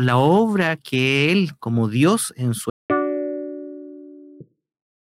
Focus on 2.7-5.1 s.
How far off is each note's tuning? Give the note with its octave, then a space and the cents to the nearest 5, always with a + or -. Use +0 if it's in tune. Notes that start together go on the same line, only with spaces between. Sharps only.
D4 -15 F#4 +0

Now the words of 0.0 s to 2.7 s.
la obra que Él, como Dios en su